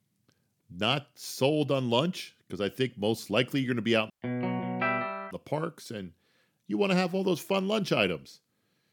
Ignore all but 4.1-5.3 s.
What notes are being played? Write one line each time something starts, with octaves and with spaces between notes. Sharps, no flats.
B2
F#3
B2
G3 E5 G5
G3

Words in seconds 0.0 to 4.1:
Not sold on lunch, because I think most likely you're going to be out in